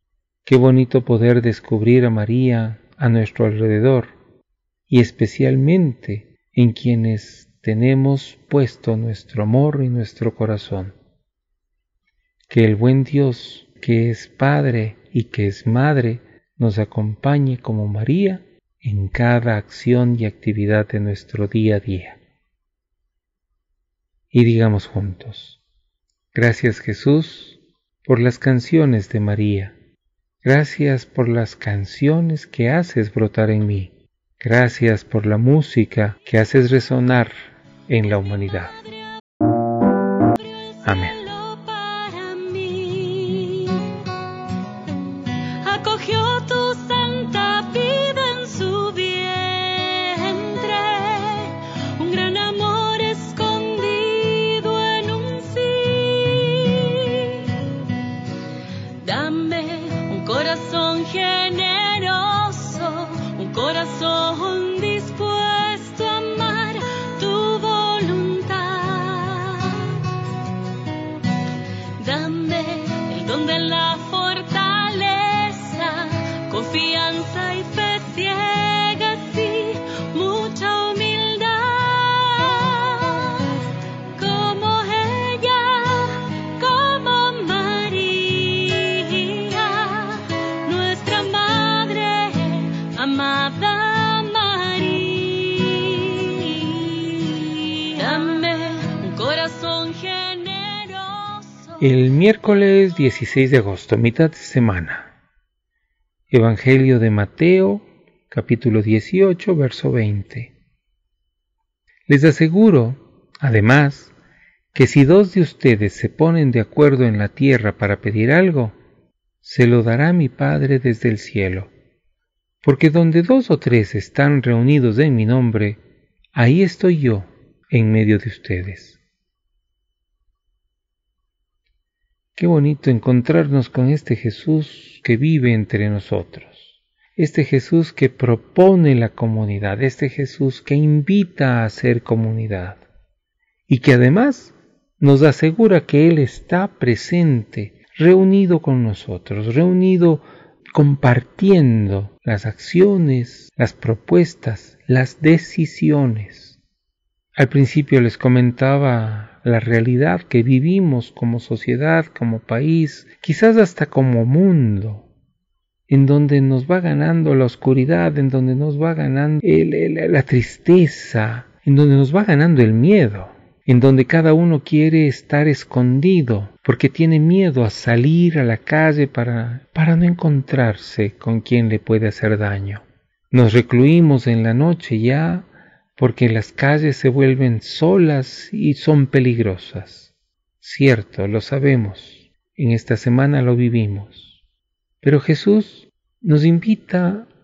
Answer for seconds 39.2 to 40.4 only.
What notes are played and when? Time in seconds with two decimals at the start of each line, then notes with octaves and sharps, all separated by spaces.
39.41 A#2
39.81 G3 B3
40.20 A#2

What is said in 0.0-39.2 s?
Qué bonito poder descubrir a María a nuestro alrededor y especialmente en quienes tenemos puesto nuestro amor y nuestro corazón. Que el buen Dios, que es Padre y que es Madre, nos acompañe como María en cada acción y actividad de nuestro día a día. Y digamos juntos, gracias Jesús por las canciones de María Gracias por las canciones que haces brotar en mí. Gracias por la música que haces resonar en la humanidad.